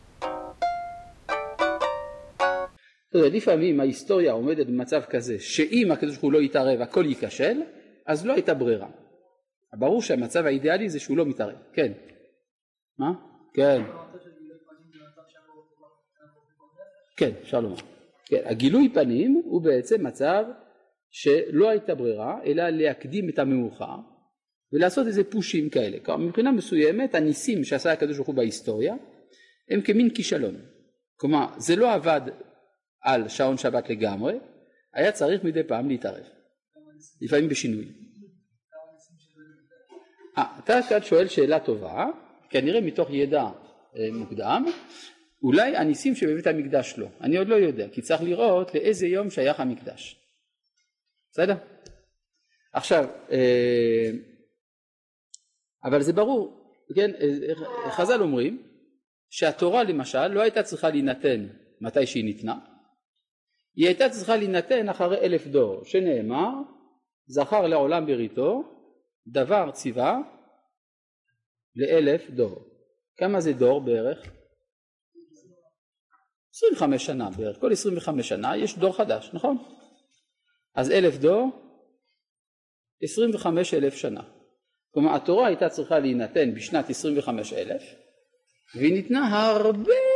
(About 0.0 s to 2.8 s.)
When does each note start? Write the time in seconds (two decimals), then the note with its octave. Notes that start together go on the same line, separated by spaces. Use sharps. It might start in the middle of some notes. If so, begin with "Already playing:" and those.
0.22 F#3 C4 D#4
0.62 F5
1.29 A4 D5 E5 G5
1.59 E4 F#4 D5 F#5
1.81 C5 D5 F5 A#5
2.40 F#3 C#4 C#5 F#5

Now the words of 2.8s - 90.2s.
אתה יודע, לפעמים ההיסטוריה עומדת במצב כזה שאם הקדוש ברוך הוא לא יתערב הכל ייכשל, אז לא הייתה ברירה. ברור שהמצב האידיאלי זה שהוא לא מתערב, כן. מה? כן. כן, אפשר לומר. כן, הגילוי פנים הוא בעצם מצב שלא הייתה ברירה אלא להקדים את המאוחר ולעשות איזה פושים כאלה. כלומר מבחינה מסוימת הניסים שעשה הקדוש ברוך הוא בהיסטוריה הם כמין כישלון. כלומר זה לא עבד על שעון שבת לגמרי, היה צריך מדי פעם להתערב. לפעמים בשינוי. אה, אתה כאן שואל שאלה טובה, כנראה מתוך ידע אה, מוקדם, אולי הניסים שבבית המקדש לא, אני עוד לא יודע, כי צריך לראות לאיזה יום שייך המקדש. בסדר? עכשיו, אה, אבל זה ברור, כן, חז"ל אומרים שהתורה למשל לא הייתה צריכה להינתן מתי שהיא ניתנה, היא הייתה צריכה להינתן אחרי אלף דור, שנאמר זכר לעולם בריתו דבר ציווה לאלף דור. כמה זה דור בערך? 25 שנה בערך, כל 25 שנה יש דור חדש, נכון? אז אלף דור, 25 אלף שנה. כלומר התורה הייתה צריכה להינתן בשנת 25 אלף והיא ניתנה הרבה